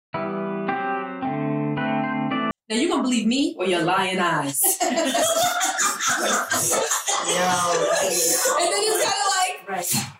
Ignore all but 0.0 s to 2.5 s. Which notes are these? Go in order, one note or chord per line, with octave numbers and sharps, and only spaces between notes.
E3 G3 B3 E4
F#3 C4 G4
D3 A3 C4
D3 A3 C4 B4
C5
E3 A3 C4 D5